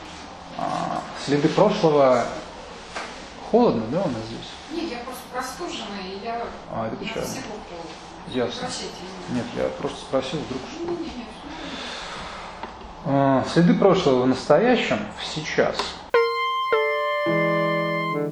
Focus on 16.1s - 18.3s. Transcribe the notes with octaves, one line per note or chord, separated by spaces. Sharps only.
A#4 C6
A4 D5
E3 G#3
D3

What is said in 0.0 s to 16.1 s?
А, следы прошлого холодно, да, у нас здесь? Нет, я просто простужена, и я, а, это печально. всего Ясно. Простите. Нет, я просто спросил вдруг, что... Не, не, не. А, Следы прошлого в настоящем, в сейчас,